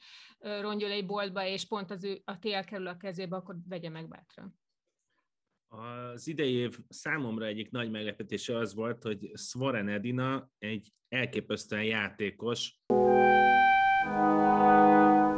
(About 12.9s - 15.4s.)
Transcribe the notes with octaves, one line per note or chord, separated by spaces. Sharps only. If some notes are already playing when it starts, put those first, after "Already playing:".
Already playing: B2 G#3 B3
G5
G#2 D#3 G#3 B3